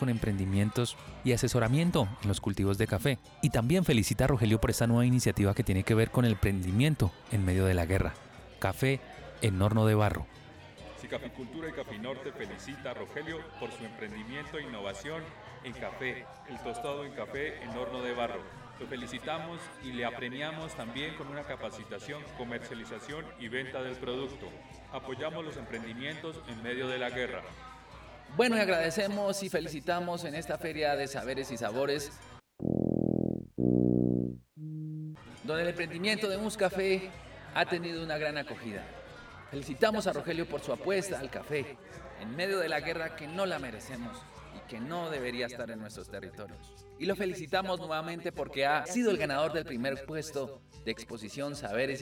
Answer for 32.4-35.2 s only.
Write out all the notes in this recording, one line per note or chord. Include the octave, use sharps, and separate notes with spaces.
E1
B1
D#3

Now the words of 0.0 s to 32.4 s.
con emprendimientos y asesoramiento en los cultivos de café. Y también felicita a Rogelio por esta nueva iniciativa que tiene que ver con el emprendimiento en medio de la guerra. Café en horno de barro. Caficultura y Cafinorte felicita a Rogelio por su emprendimiento e innovación en café, el tostado en café en horno de barro. Lo felicitamos y le apremiamos también con una capacitación, comercialización y venta del producto. Apoyamos los emprendimientos en medio de la guerra. Bueno, agradecemos y felicitamos en esta feria de saberes y sabores,